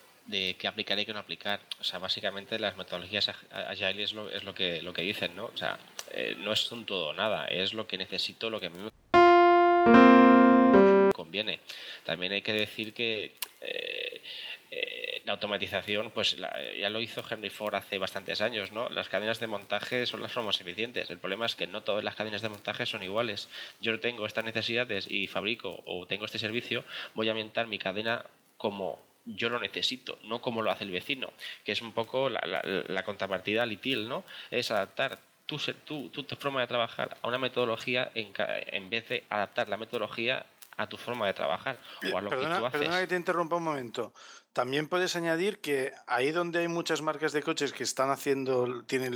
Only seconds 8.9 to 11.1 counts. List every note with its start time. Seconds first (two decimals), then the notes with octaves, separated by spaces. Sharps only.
9.14 F4
9.86 A#3
9.94 C4
10.73 G3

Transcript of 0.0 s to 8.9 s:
qué aplicar y qué no aplicar. O sea, básicamente las metodologías agile es lo, es lo, que, lo que dicen, ¿no? O sea, eh, no es un todo nada, es lo que necesito, lo que a mí me